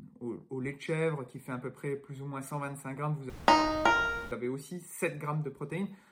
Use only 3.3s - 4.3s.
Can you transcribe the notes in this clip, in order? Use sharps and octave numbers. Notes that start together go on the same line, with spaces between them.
D#4
A#4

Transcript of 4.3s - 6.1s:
avez aussi 7 grammes de protéines.